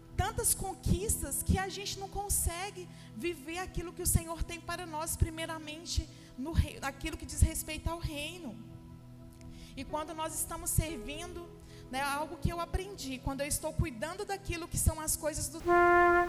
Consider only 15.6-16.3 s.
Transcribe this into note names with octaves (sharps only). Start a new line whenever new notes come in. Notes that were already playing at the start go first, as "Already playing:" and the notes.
F4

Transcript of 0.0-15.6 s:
tantas conquistas que a gente não consegue viver aquilo que o Senhor tem para nós, primeiramente, no rei, aquilo que diz respeito ao reino. E quando nós estamos servindo, né, algo que eu aprendi quando eu estou cuidando daquilo que são as coisas do